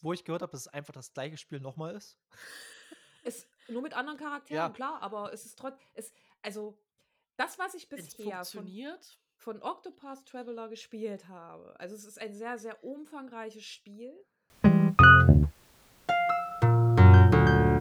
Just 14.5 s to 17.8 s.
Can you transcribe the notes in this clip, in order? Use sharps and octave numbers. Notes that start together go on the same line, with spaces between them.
E3 G3 G#3
F2 C3 D#6 F#6
D2
F5
E6
A#2
F#2
G6
D2
G6